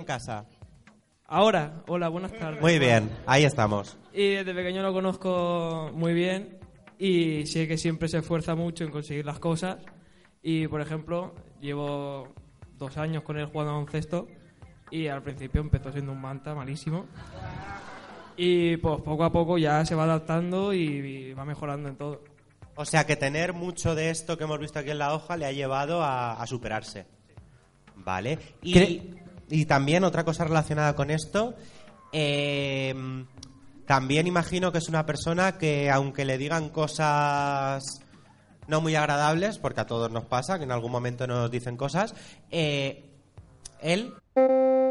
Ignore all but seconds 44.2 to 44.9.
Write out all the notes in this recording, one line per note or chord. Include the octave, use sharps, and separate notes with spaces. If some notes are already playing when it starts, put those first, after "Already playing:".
C4
C4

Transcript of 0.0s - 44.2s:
en casa. Ahora, hola, buenas tardes. Muy bien, ahí estamos. Y desde pequeño lo conozco muy bien y sé que siempre se esfuerza mucho en conseguir las cosas. Y, por ejemplo, llevo dos años con él jugando a baloncesto y al principio empezó siendo un manta malísimo. Y pues poco a poco ya se va adaptando y, y va mejorando en todo. O sea que tener mucho de esto que hemos visto aquí en la hoja le ha llevado a, a superarse. Vale. Y, y también otra cosa relacionada con esto. eh, también imagino que es una persona que aunque le digan cosas no muy agradables, porque a todos nos pasa, que en algún momento nos dicen cosas, eh, él,